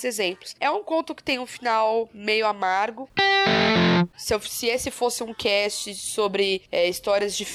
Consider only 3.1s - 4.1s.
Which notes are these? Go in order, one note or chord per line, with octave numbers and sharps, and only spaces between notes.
G4
A3
F3